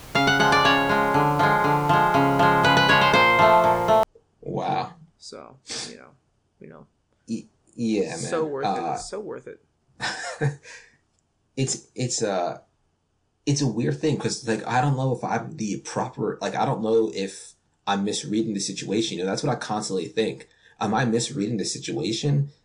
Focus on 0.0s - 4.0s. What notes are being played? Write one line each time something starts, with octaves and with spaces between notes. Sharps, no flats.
C#3 F5
F#5
F3 G#3 F#5
D5
C#3 C#5
F3 G#3
D3
F3 G#3
D3
F3 G#3
C#3
F3 G#3
C#3 B4
B4
F3 G#3 C#5
C5
A#2 C5
F3 A3
A#2
A3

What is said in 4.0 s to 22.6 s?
wow So you know, you know, E- yeah man so worth Uh, it. So worth it. it's it's a it's a weird thing because like I don't know if I'm the proper like I don't know if I'm misreading the situation. You know, that's what I constantly think. Am I misreading the situation?